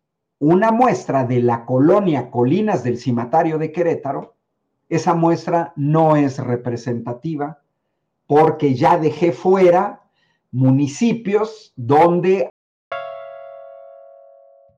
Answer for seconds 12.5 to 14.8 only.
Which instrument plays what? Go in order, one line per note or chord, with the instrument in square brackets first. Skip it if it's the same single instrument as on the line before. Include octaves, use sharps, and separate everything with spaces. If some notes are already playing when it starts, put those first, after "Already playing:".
[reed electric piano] C#5 E5 F5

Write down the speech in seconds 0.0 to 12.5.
una muestra de la colonia Colinas del Cimatario de Querétaro, esa muestra no es representativa porque ya dejé fuera municipios donde